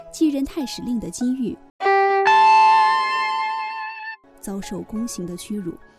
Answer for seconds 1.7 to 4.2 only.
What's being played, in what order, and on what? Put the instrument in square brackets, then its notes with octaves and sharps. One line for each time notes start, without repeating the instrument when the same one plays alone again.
[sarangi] G4
[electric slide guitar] A5 [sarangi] C6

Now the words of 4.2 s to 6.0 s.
遭受宫刑的屈辱，